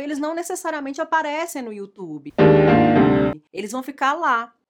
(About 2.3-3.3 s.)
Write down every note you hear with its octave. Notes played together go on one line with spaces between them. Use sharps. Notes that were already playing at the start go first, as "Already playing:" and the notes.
D#2 D#3 G#3 D4 G4
G#2 D#3 A#3 D4 F4
D2 C3 G3 D4